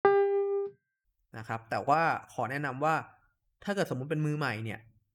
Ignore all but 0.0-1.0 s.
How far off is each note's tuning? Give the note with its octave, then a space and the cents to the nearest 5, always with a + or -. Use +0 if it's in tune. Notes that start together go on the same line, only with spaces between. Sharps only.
G4 +30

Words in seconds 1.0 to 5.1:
นะครับ แต่ว่าขอแนะนำว่าถ้าเกิดสมมุติเป็นมือใหม่เนี่ย